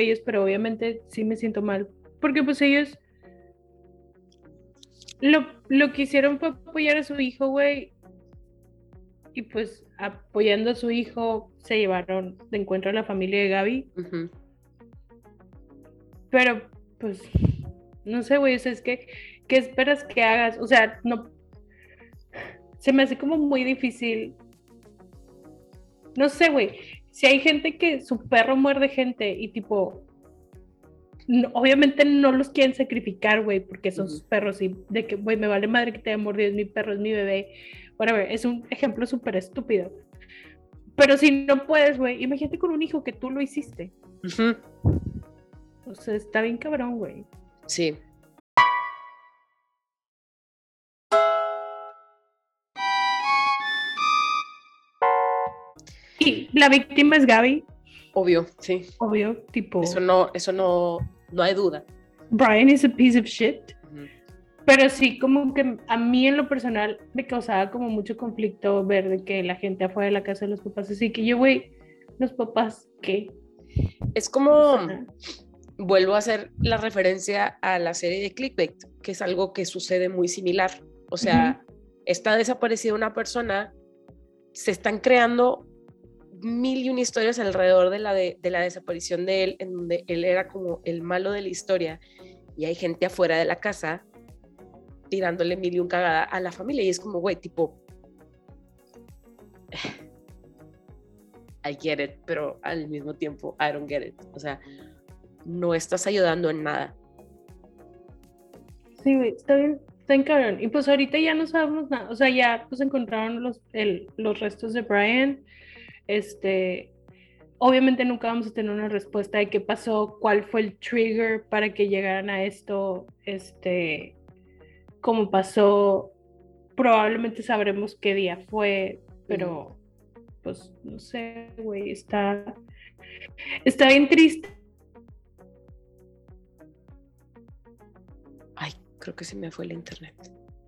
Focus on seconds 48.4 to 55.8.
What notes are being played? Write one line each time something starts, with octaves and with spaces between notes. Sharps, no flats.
B5 C#6 D6
G#4 C5 E5 F#5
G5 B5
G#5 C#6
A6
D6 D#6
A#4 C#5 F#5 A5 B5 C6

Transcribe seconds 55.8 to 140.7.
Y la víctima es Gaby. Obvio, sí. Obvio, tipo. Eso no, eso no, no hay duda. Brian is a piece of shit. Pero sí, como que a mí en lo personal me causaba como mucho conflicto ver de que la gente afuera de la casa de los papás, así que yo, güey, los papás, ¿qué? Es como, vuelvo a hacer la referencia a la serie de Clickbait, que es algo que sucede muy similar. O sea, está desaparecida una persona, se están creando mil y una historias alrededor de la, de, la desaparición de él, en donde él era como el malo de la historia, y hay gente afuera de la casa tirándole mil y un cagada a la familia, y es como, güey, tipo, I get it, pero al mismo tiempo, I don't get it. O sea, no estás ayudando en nada. Sí, está bien, Está en cabrón. Y pues ahorita ya no sabemos nada. O sea, ya pues encontraron los, los restos de Brian. Este, obviamente nunca vamos a tener una respuesta de qué pasó, cuál fue el trigger para que llegaran a esto, este, como pasó, probablemente sabremos qué día fue, pero pues no sé, güey, está, está bien triste. Ay, creo que se me fue el internet.